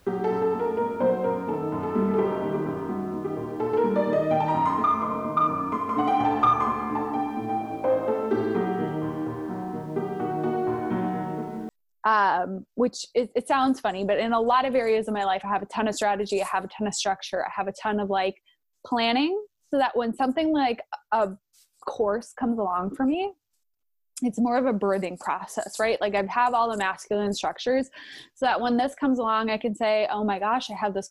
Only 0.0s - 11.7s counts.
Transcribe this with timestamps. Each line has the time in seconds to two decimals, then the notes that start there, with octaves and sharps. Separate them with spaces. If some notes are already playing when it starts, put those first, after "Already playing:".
0.07 F#3 G4
0.24 A4
0.30 F#2
0.42 A4
0.54 A3
0.59 A#4
0.77 G1 A#4
1.00 F#3 C5
1.24 F#2 A#4
1.48 D#3 A4
1.72 F#2
1.83 A4
1.95 G3
2.14 A4
2.18 F#1 G4
2.42 D#3
2.53 G4
2.66 F#2
2.89 G3 F#4
3.13 D#3
3.24 G4
3.37 D#2
3.60 D#2 A4
3.73 A4
3.77 A#4
3.84 G3
3.96 D5
4.07 D#3
4.13 D#5
4.31 D#3 G5
4.40 A5
4.48 A#5
4.54 F#2
4.65 C6
4.78 A3
4.84 D6
5.02 F#1 C6
5.25 D#3
5.37 D6
5.48 F#2
5.72 A3 C6
5.89 C6
5.96 D3 F#5
6.07 G5
6.20 D2 G5
6.25 A5
6.43 D2 D6
6.60 C6
6.66 A3
6.90 D3
6.95 A5
7.14 A3 G5
7.37 A2
7.49 G5
7.61 A1
7.84 A1 C5
8.08 A3 A4
8.31 A2 G4
8.55 F#3 G4
8.78 D#3
9.01 D#2
9.26 D#2
9.49 F#3
9.73 D#3
9.96 F#3 G4
10.20 D#3 F#4
10.43 A#3 F#4
10.67 D#2
10.90 F#3
11.13 D#3
11.37 A3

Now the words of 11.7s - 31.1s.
um, which it, sounds funny, but in a lot of areas of my life, I have a ton of strategy, I have a ton of structure, I have a ton of like planning so that when something like a course comes along for me, it's more of a birthing process, right? Like I have all the masculine structures so that when this comes along, I can say, oh my gosh, I have this